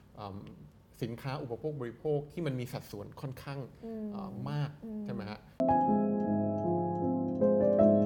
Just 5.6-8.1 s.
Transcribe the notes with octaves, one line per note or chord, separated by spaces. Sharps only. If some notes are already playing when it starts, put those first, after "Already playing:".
Already playing: F3 C4 E5
G#5
G#3
G#2
F3
C4
G#3 C5
D5
G#2 E5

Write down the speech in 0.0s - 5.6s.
เอิ่มสินค้าอุปโภคบริโภคที่มันมีสัดส่วนค่อนข้างเอ่อมากใช่ไหมฮะ